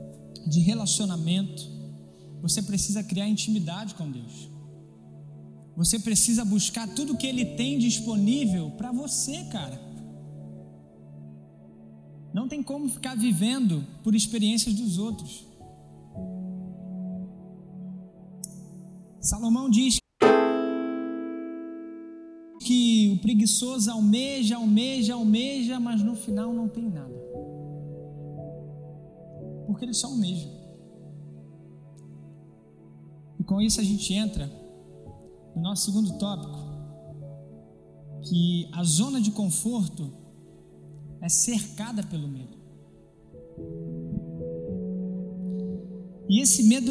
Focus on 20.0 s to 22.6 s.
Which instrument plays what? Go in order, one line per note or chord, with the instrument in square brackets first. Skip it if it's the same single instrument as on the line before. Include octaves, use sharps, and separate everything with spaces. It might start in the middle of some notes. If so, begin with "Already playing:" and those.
[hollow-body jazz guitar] A3 C4 E4 G#4 A4 B4